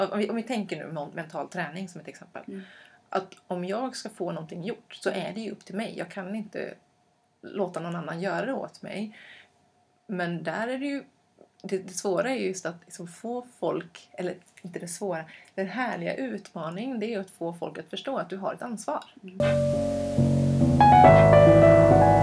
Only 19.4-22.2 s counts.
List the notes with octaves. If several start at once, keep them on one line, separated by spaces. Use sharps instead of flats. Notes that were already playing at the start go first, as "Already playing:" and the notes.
Already playing: F#1 D5
C#3
F#1
E2
G#5
F#5
G#1 E5
D5
E3
E5
G#1 F#5
G#5